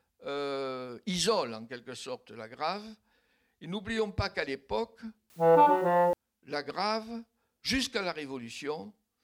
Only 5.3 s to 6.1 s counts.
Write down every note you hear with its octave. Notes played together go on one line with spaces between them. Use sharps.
E3
D4
F#3
F3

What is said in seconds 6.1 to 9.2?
la Grave, jusqu'à la Révolution,